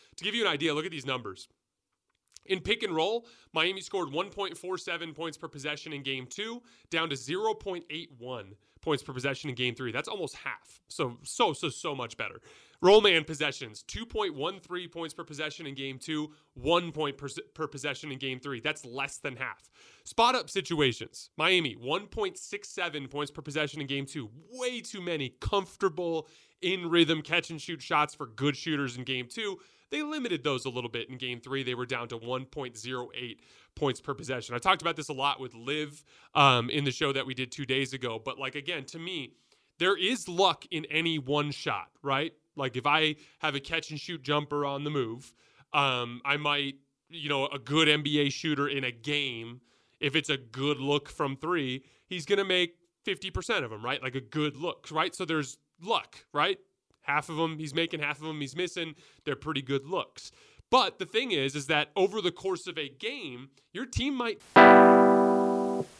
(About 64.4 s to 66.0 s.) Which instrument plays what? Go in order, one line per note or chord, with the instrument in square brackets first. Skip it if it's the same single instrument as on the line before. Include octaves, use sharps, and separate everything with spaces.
[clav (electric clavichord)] G3 B3 E4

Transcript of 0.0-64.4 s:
To give you an idea, look at these numbers. In pick and roll, Miami scored 1.47 points per possession in game two, down to 0.81 points per possession in game three. That's almost half. So, so, so, so much better. Roll man possessions, 2.13 points per possession in game two, one point per, per possession in game three. That's less than half. Spot up situations, Miami, 1.67 points per possession in game two. Way too many comfortable, in rhythm catch and shoot shots for good shooters in game two. They limited those a little bit in game three. They were down to 1.08 points per possession. I talked about this a lot with Liv um, in the show that we did two days ago. But, like, again, to me, there is luck in any one shot, right? Like if I have a catch and shoot jumper on the move, um, I might, you know, a good NBA shooter in a game, if it's a good look from three, he's to make 50% of them, right? Like a good look, right? So there's luck, right? Half of them, he's making half of them, he's missing. They're pretty good looks. But the thing is, is that over the course of a game, your team might